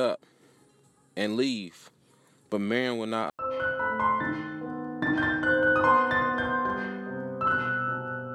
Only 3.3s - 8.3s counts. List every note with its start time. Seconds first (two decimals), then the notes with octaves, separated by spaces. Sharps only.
3.39 C4 E6
3.60 F#6
3.79 A3 B5
4.00 C6
4.20 D#3 A6
4.61 B3
5.02 D#3 A6
5.18 G6
5.23 A6
5.43 C4 F#6
5.63 F#6
5.76 D#6
5.84 B3 C6
6.11 A6
6.24 B3
6.38 G6
6.65 G3 G6
7.07 C3
7.41 E6
7.47 B2 F#6
7.88 B2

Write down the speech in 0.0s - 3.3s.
up and leave. But Miriam would not